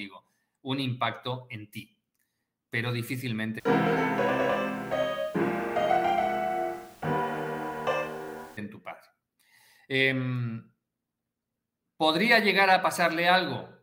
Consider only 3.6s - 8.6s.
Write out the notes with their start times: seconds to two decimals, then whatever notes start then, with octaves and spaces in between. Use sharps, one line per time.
3.65 C#2 C3 E3 G#3 B3 A#4
3.86 A#4
3.97 A4
4.18 B4 C#5
4.29 C5 D5
4.39 B4 C#5
4.49 C5 D5
4.91 C#5 D#5
5.34 C2 A#2 F3 G#3
5.76 D#5 F5
5.90 E5 F#5
6.04 F5 G5
6.18 E5 F#5
7.02 D#2 D#3 G3 B3
7.87 C5 D5